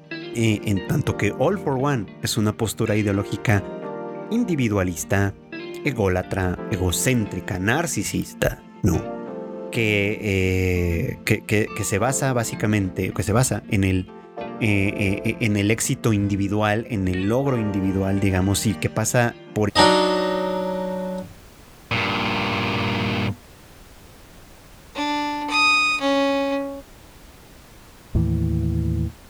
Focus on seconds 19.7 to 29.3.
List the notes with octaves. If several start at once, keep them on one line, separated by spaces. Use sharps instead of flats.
F#3 D4 D#4 D#5
G2 A#2
D4
D#6
C#4
D#2 A2 E3